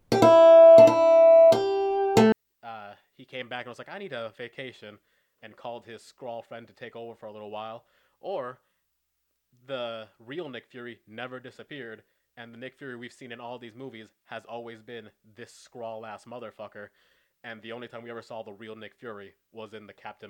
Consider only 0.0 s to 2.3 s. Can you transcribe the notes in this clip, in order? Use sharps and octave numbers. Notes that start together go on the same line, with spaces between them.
G4
E4
D4
E4
G4
A3